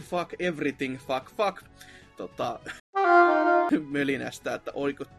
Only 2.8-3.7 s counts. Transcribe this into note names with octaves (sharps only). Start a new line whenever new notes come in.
G4
F4
D#4
F4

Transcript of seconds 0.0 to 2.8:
fuck everything, fuck fuck tota,